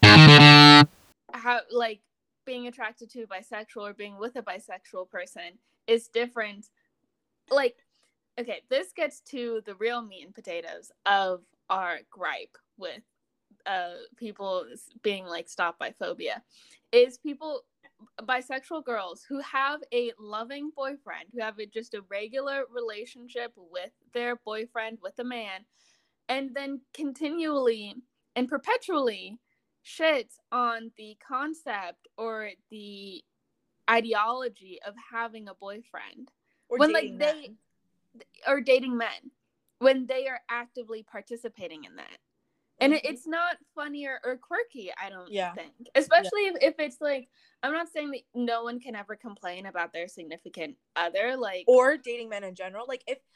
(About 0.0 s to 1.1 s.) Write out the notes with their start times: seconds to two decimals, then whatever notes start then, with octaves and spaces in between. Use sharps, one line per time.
0.04 G#2
0.15 D#3
0.27 D3
0.39 D3